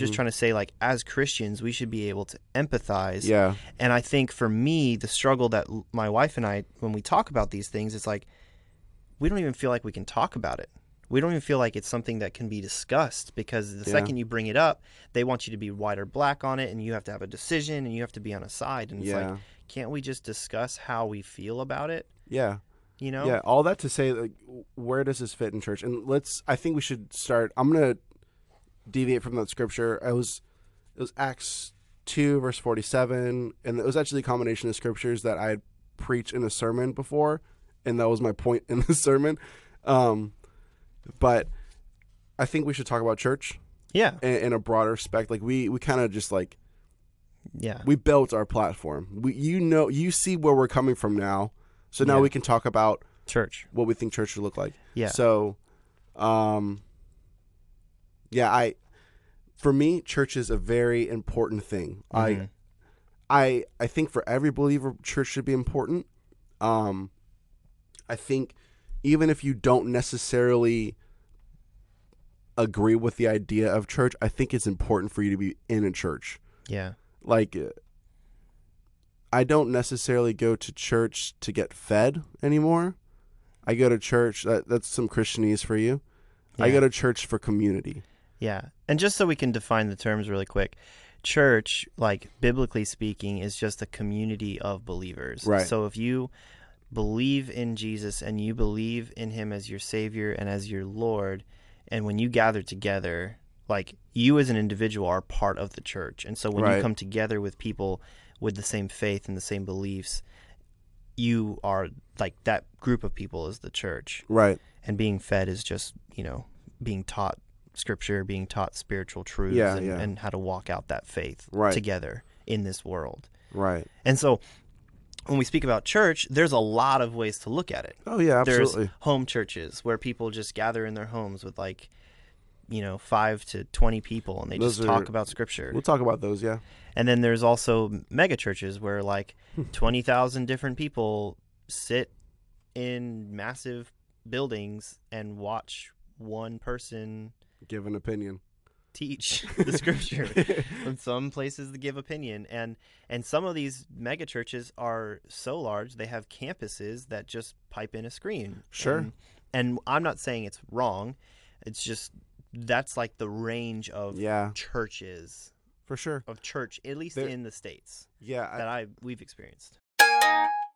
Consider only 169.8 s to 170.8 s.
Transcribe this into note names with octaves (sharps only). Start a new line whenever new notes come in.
A#3 G#5
D#4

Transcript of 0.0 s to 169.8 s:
just trying to say like as Christians, we should be able to empathize. yeah. And I think for me, the struggle that l- my wife and I, when we talk about these things, it's like we don't even feel like we can talk about it. We don't even feel like it's something that can be discussed because the Yeah. second you bring it up, they want you to be white or black on it, and you have to have a decision, and you have to be on a side. And it's Yeah. like, can't we just discuss how we feel about it? Yeah. You know? Yeah, all that to say, like, where does this fit in church? And let's. I think we should start. I'm gonna deviate from that scripture. I was, it was Acts two verse forty seven, and it was actually a combination of scriptures that I had preached in a sermon before, and that was my point in the sermon. Um, but I think we should talk about church Yeah. in, in a broader respect. Like we we kind of just like Yeah. we built our platform. We you know you see where we're coming from now, so now Yeah. we can talk about Church. what we think church should look like. Yeah. So, um, yeah, I, for me, church is a very important thing. Mhm. I, I, I think for every believer, church should be important. Um, I think even if you don't necessarily agree with the idea of church, I think it's important for you to be in a church Yeah. like I don't necessarily go to church to get fed anymore. I go to church that that's some Christianese for you. I go to church for community. Yeah. And just so we can define the terms really quick, church, like biblically speaking, is just a community of believers. Right. So if you believe in Jesus and you believe in him as your savior and as your Lord, and when you gather together, like you as an individual are part of the church. And so when Right. you come together with people with the same faith and the same beliefs, you are like that group of people is the church Right. and being fed is just you know being taught scripture being taught spiritual truths Yeah, and, yeah. and how to walk out that faith Right. together in this world Right. and so when we speak about church there's a lot of ways to look at it Oh yeah, absolutely. there's home churches where people just gather in their homes with like you know 5 to 20 people and they Those just talk about scripture We'll talk about those, yeah. and then there's also mega churches where like hmm. 20,000 different people sit in massive buildings and watch one person Give an opinion. Teach the scripture. in some places they give opinion and and some of these mega churches are so large they have campuses that just pipe in a screen. Sure. And, and I'm not saying it's wrong. It's just that's like the range of Yeah, churches for sure. of church, at least There- in the states Yeah, that I we've experienced.